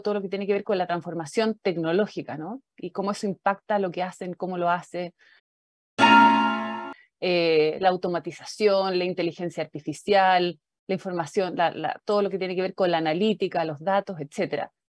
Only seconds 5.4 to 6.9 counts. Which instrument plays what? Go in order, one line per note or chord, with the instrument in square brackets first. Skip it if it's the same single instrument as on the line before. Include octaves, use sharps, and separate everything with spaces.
[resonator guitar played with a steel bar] A3 C#4 F4 G#5 A#5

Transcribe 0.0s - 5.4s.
todo lo que tiene que ver con la transformación tecnológica, ¿no? Y cómo eso impacta lo que hacen, cómo lo hace,